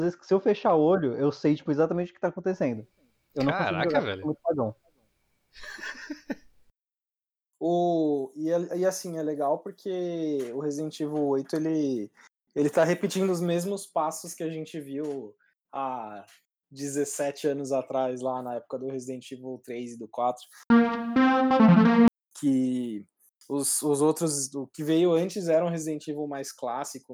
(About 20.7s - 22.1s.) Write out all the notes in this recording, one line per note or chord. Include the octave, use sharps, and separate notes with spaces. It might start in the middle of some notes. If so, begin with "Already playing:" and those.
Already playing: A#3
C4
C4
A3
F3
A3
A#3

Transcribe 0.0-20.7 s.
vezes, que se eu fechar o olho, eu sei, tipo, exatamente o que tá acontecendo. Eu não Caraca, jogar, velho. muito padrão. O, e, é- e assim, é legal porque o Resident Evil 8 ele, ele tá repetindo os mesmos passos que a gente viu há 17 anos atrás, lá na época do Resident Evil 3 e do 4,